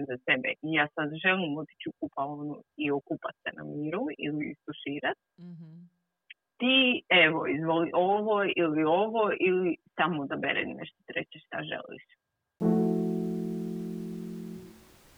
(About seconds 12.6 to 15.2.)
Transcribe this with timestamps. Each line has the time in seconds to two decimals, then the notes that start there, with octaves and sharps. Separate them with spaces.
12.61 F3 A3 E4 F#4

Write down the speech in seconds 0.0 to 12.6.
za sebe i ja sad želim otići u kupavnu i okupati se na miru ili isuširati, mm ti evo izvoli ovo ili ovo ili samo da bere nešto treće šta želiš.